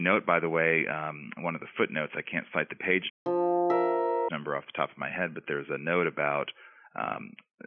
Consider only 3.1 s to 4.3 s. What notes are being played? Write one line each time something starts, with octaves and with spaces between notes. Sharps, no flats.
F3
A#4 E5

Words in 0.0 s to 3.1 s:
note, by the way, um, one of the footnotes, I can't cite the page